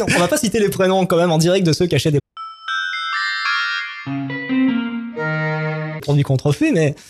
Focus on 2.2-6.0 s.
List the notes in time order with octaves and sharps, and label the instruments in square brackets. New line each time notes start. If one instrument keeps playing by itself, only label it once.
[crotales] E6
E6 F#6 G6
C7
D6 A6 A#6 C7
C#6 D6 F6 G#6 D7
[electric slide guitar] C#3
B4
C4
A#3
[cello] D#3 D#4 [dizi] A#4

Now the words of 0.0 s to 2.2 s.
prénoms. On va pas citer les prénoms quand même en direct de ceux qui achètent des